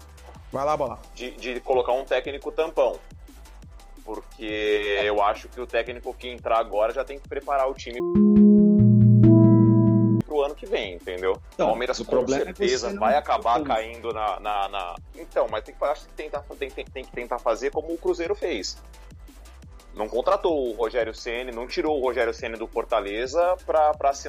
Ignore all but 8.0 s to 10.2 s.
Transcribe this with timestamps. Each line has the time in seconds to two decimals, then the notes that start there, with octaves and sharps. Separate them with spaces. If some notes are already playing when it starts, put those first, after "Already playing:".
Already playing: F4
8.15 G#3
8.36 G#3
8.58 F3
8.79 A#2
9.01 A#2
9.23 A#3 E4
9.44 G3
9.66 A#2
9.87 G3